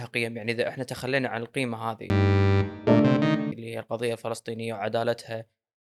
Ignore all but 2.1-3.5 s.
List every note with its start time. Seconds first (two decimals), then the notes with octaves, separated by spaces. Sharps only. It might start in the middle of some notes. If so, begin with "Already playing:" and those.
Already playing: G2 A3 D#4
2.87 A#2 D3 A3 D4 A4 D5
3.04 C3
3.22 D#3